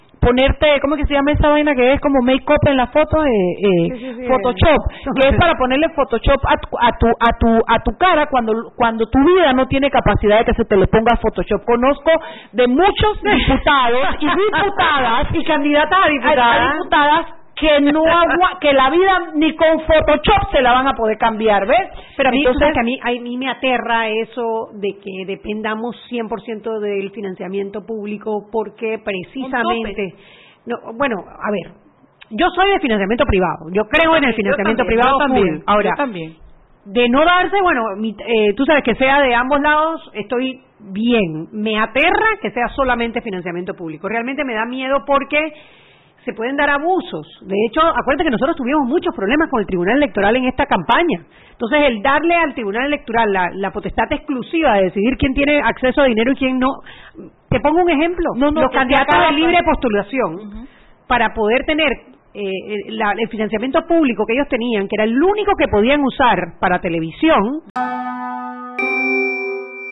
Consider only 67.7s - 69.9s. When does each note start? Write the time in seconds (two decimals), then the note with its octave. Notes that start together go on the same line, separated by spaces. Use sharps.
67.76 B3 A5
68.79 C4 G4 D7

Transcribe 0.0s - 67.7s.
ponerte, ¿cómo que se llama esa vaina que es como make-up en la foto? Eh, eh Photoshop, que es para ponerle Photoshop a tu, a tu, a tu, a tu cara cuando, cuando tu vida no tiene capacidad de que se te le ponga Photoshop. Conozco de muchos diputados y diputadas y candidatas a diputadas que no agua, que la vida ni con Photoshop se la van a poder cambiar, ¿ves? Pero a mí, Entonces, que a mí, a mí me aterra eso de que dependamos 100% del financiamiento público porque precisamente no, bueno, a ver, yo soy de financiamiento privado, yo creo en el financiamiento privado también, Ahora, también. de no darse, bueno, eh, tú sabes que sea de ambos lados, estoy bien. Me aterra que sea solamente financiamiento público. Realmente me da miedo porque se pueden dar abusos. De hecho, acuérdate que nosotros tuvimos muchos problemas con el Tribunal Electoral en esta campaña. Entonces, el darle al Tribunal Electoral la, potestad exclusiva de decidir quién tiene acceso a dinero y quién no. Te pongo un ejemplo. No, Los candidatos de libre postulación, para poder tener eh, el financiamiento público que ellos tenían, que era el único que podían usar para televisión,